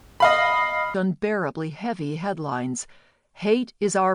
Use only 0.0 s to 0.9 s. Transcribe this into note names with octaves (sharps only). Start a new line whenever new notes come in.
D#5 F5 B5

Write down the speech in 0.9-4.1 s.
unbearably heavy headlines Hate is our